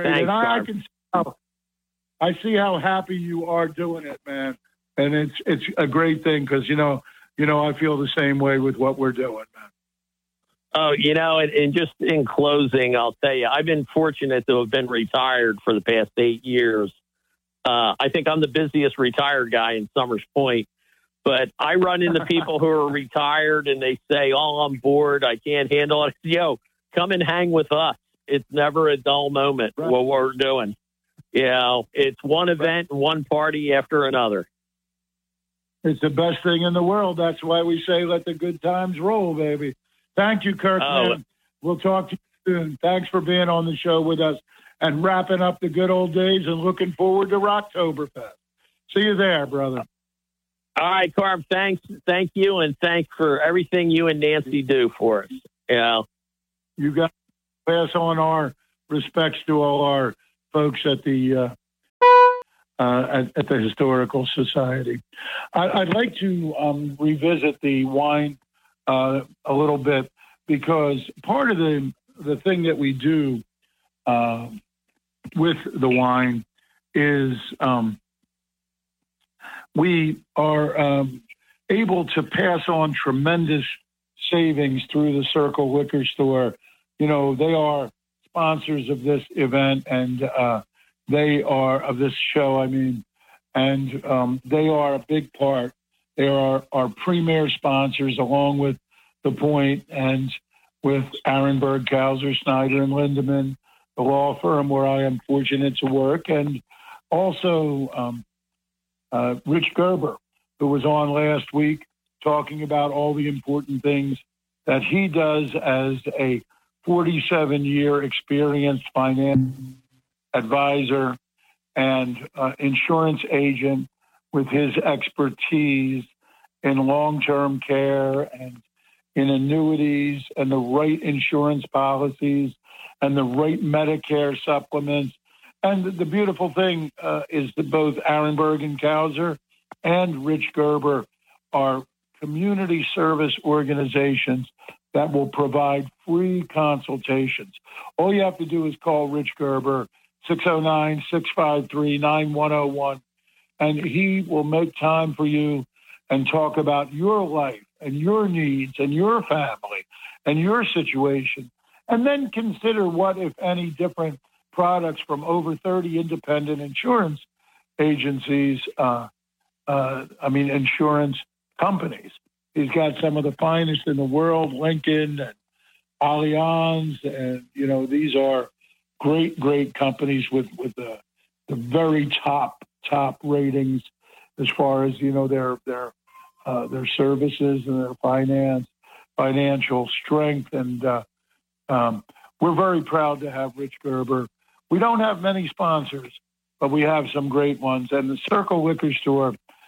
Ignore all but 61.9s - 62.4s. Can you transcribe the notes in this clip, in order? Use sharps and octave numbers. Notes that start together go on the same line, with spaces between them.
B4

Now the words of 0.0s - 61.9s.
Thanks, and I, I, can see how, I see how happy you are doing it, man. And it's it's a great thing because you know you know I feel the same way with what we're doing, man. Oh, you know, and, and just in closing, I'll tell you, I've been fortunate to have been retired for the past eight years. Uh, I think I'm the busiest retired guy in Somers Point. But I run into people who are retired and they say, "Oh, I'm bored. I can't handle it." Yo, come and hang with us. It's never a dull moment. Right. What we're doing, you know, it's one event, one party after another. It's the best thing in the world. That's why we say, "Let the good times roll, baby." Thank you, Kirk. Oh. We'll talk to you soon. Thanks for being on the show with us and wrapping up the good old days and looking forward to Rocktoberfest. See you there, brother. All right, Carm. Thanks, thank you, and thanks for everything you and Nancy do for us. Yeah, you got to pass on our respects to all our folks at the uh,